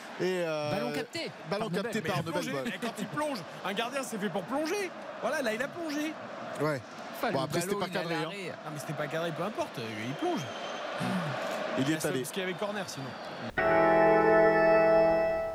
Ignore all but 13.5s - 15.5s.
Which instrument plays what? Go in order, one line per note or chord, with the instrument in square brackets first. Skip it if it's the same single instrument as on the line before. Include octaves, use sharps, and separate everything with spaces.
[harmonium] E3 G#3 [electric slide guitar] F#4 G4 C#5 [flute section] A4 [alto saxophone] E5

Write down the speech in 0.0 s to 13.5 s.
et euh, Ballon capté. ballon par capté Nobel. par Nobel et quand il plonge, un gardien c'est fait pour plonger. Voilà, là il a plongé. ouais Enfin, Bon, après, c'était pas cadré, hein. Ah mais c'était pas cadré, peu importe, il plonge. il y est Parce allé qu'il y avait corner sinon.